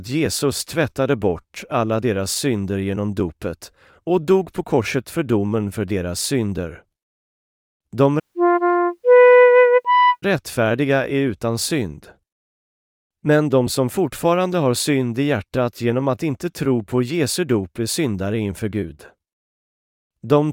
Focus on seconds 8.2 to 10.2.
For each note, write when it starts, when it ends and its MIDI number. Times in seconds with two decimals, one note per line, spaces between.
8.37 8.57 65
8.60 8.88 65
9.06 9.77 71
9.86 10.10 83